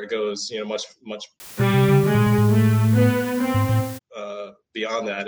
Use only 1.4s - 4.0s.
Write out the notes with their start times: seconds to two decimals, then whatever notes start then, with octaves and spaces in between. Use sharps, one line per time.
1.58 B2 G3
1.74 C3
1.89 C#3
2.03 D3 G#3
2.15 A#2
2.26 A#2
2.38 A2
2.49 A3
2.94 B3
3.39 C4
3.54 G#2
3.69 A2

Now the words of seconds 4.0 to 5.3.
uh, beyond that.